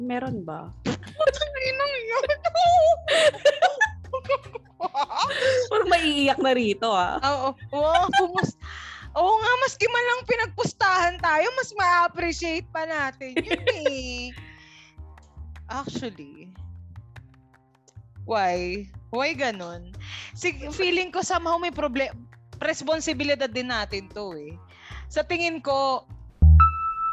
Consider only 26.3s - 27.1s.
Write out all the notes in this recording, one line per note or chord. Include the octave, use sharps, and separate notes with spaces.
D#2
E6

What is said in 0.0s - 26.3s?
Meron ba? Parang maiiyak na rito ah. Oo. Wow, pumus... Oo nga, maski man lang pinagpustahan tayo, mas ma-appreciate pa natin yun eh. Actually. Why? Why ganun? Sig- feeling ko somehow may problem responsibilidad din natin to eh. Sa tingin ko,